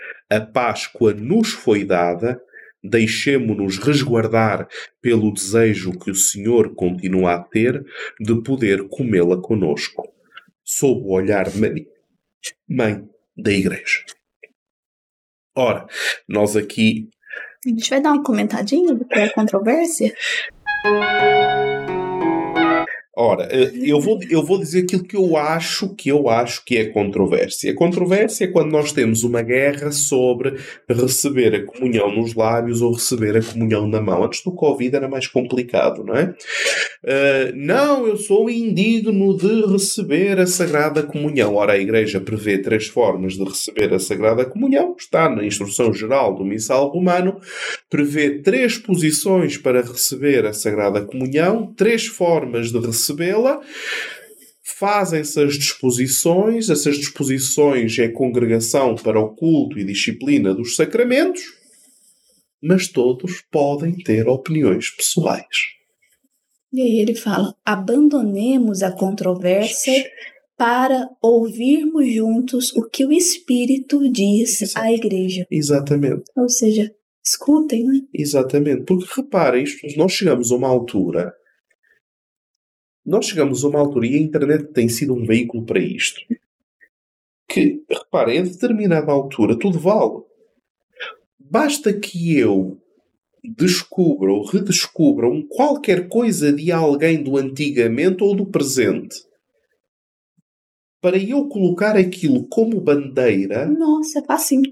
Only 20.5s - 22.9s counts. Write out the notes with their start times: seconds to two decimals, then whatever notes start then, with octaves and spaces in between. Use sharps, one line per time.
20.67 G#5
20.84 G#3 G#5
21.01 F#5
21.19 C#3
21.88 F#3
22.21 E3
22.56 E3 F#5
22.63 D#5
22.71 E5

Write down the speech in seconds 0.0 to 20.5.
a Páscoa nos foi dada, deixemo-nos resguardar pelo desejo que o Senhor continua a ter de poder comê-la conosco, sob o olhar de Maria, mãe da Igreja. Ora, nós aqui. A gente vai dar uma comentadinha do que é controvérsia?